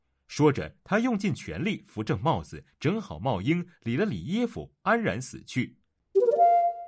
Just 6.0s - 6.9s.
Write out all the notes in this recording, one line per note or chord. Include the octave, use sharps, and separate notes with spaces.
G4
B4
A#4
D5
F5